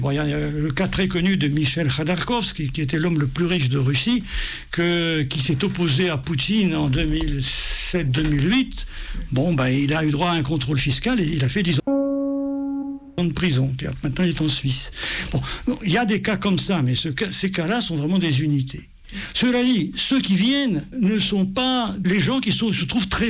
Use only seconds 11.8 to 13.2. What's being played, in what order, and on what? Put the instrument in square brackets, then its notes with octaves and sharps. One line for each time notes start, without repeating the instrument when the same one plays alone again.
[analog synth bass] C#4